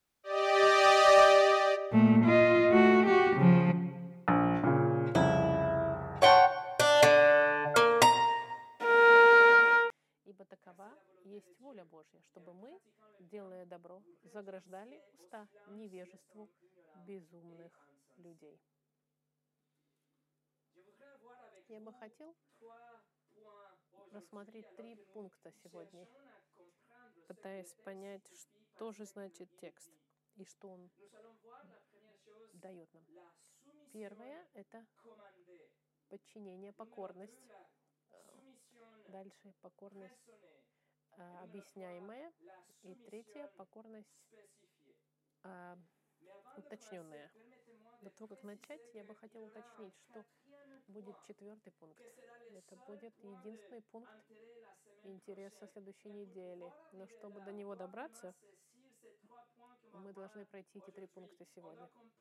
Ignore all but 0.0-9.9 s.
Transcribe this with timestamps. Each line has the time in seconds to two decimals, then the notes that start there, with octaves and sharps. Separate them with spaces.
0.23 G4 D5 D#5
1.92 A#2 A3
2.24 F4 D#5
2.71 A3 F#4
3.07 F#4 G4
3.36 C#3 F3
4.28 A#1
4.63 A#2 C#3
5.15 C2 F2 C#3 E4
6.22 C#5 F#5 G5 A5 C6 C#6
6.80 D4
7.03 D3
7.76 A#3
8.02 A#5
8.86 A#4